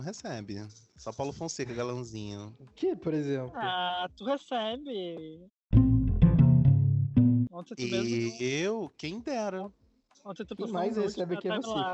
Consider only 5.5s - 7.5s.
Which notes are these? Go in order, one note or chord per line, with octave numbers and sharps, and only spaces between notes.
A1 A#2 C4
E1
A1 D3 E3 F3
E2 C3 E3 A#3
G#2 C#3
A#2 B3